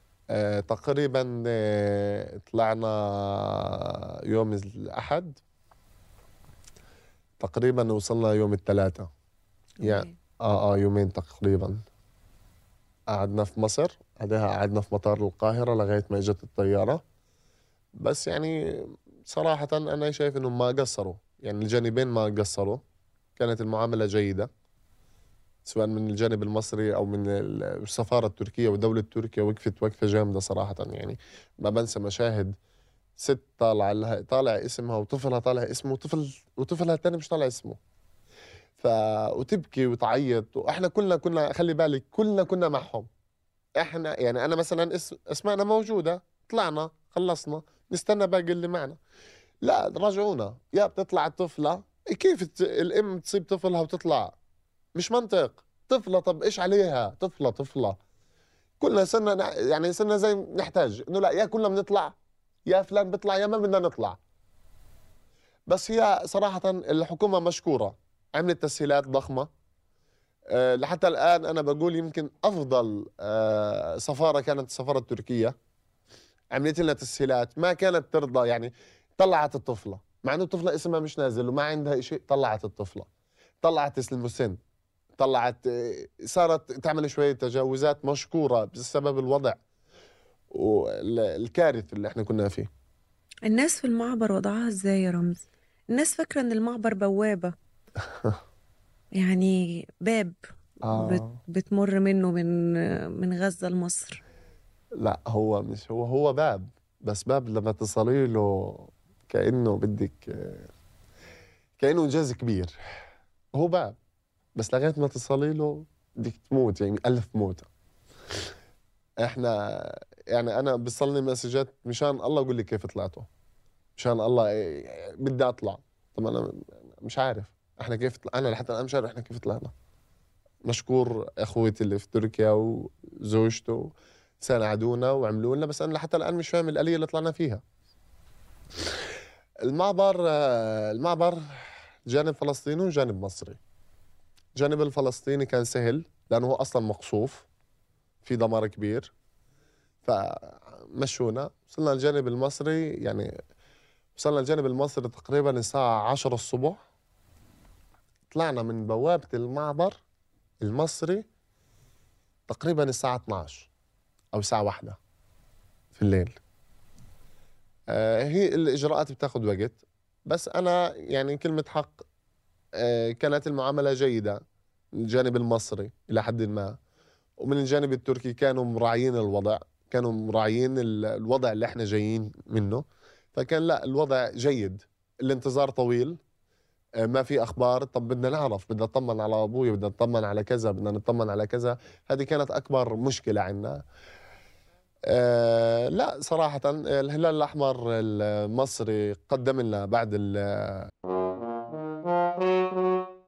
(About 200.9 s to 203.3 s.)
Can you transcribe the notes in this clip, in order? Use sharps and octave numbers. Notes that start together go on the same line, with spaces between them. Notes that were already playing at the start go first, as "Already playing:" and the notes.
F#2
A#2
D#3
F3
F#3
F#3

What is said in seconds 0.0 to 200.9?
آه تقريبا آه طلعنا يوم الأحد. تقريبا وصلنا يوم الثلاثاء يعني آه آه يومين تقريبا. قعدنا في مصر بعدها قعدنا في مطار القاهرة لغاية ما اجت الطيارة. بس يعني صراحة أنا شايف إنهم ما قصروا. يعني الجانبين ما قصروا. كانت المعاملة جيدة. سواء من الجانب المصري أو من السفارة التركية ودولة تركيا وقفت وقفة جامدة صراحة. يعني ما بنسى مشاهد ست طالعة لها طالع اسمها وطفلها طالع اسمه وطفل وطفلها الثاني مش طالع اسمه. ف وتبكي وتعيط. وإحنا كلنا كنا خلي بالك كلنا كنا معهم. إحنا يعني أنا مثلا اسم اسمائنا موجودة طلعنا خلصنا نستنى باقي اللي معنا. لا رجعونا يا بتطلع الطفلة كيف الأم تصيب طفلها وتطلع؟ مش منطق. طفلة طب إيش عليها؟ طفلة طفلة. كلنا صرنا يعني صرنا زي نحتاج. إنه لا يا كلنا بنطلع يا فلان بيطلع يا ما بدنا نطلع. بس هي صراحة الحكومة مشكورة. عملت تسهيلات ضخمة. أه لحتى الآن أنا بقول يمكن أفضل أه سفارة كانت السفارة التركية. عملت لنا تسهيلات ما كانت ترضى يعني طلعت الطفلة. مع إنه الطفلة اسمها مش نازل وما عندها شيء طلعت الطفلة. طلعت اسم السن طلعت صارت تعمل شوية تجاوزات مشكورة بسبب الوضع والكارثة اللي إحنا كنا فيه. الناس في المعبر وضعها إزاي يا رمز؟ الناس فاكرة إن المعبر بوابة. يعني باب آه. بتمر منه من من غزة لمصر. لا هو مش هو هو باب بس باب لما تصلي له كأنه بدك كأنه انجاز كبير. هو باب بس لغاية ما تصلي له بدك تموت يعني ألف موتة إحنا يعني أنا بصلني مسجات مشان الله يقول لي كيف طلعتوا مشان الله إيه، بدي أطلع. طب أنا مش عارف. إحنا كيف طلع... أنا لحتى الآن مش عارف إحنا كيف طلعنا. مشكور إخوتي اللي في تركيا وزوجته ساعدونا وعملوا لنا بس أنا لحتى الآن مش فاهم الآلية اللي طلعنا فيها. المعبر المعبر جانب فلسطيني وجانب مصري. الجانب الفلسطيني كان سهل لأنه هو أصلا مقصوف في دمار كبير. فمشونا. وصلنا الجانب المصري يعني وصلنا الجانب المصري تقريبا الساعة عشرة الصبح. طلعنا من بوابة المعبر المصري تقريبا الساعة 12 أو الساعة واحدة في الليل. آه هي الإجراءات بتاخذ وقت بس أنا يعني كلمة حق آه كانت المعاملة جيدة من الجانب المصري إلى حد ما. ومن الجانب التركي كانوا مراعيين الوضع كانوا مراعيين الوضع اللي إحنا جايين منه. فكان لا الوضع جيد الانتظار طويل. ما في أخبار طب بدنا نعرف بدنا نطمن على أبوي بدنا نطمن على كذا بدنا نطمن على كذا. هذه كانت أكبر مشكلة عندنا. أه لا صراحة الهلال الأحمر المصري قدم لنا بعد